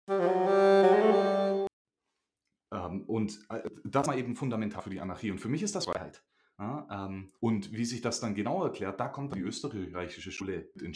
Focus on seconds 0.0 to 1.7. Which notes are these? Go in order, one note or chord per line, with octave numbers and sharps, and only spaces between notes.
G3
F3
F#3
G3
F#3
G#3
A3
G3